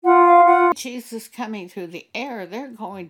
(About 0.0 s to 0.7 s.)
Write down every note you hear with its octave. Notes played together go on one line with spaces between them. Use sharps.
F4 F#5
F5
F4 F#5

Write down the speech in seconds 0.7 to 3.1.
Jesus coming through the air, they're going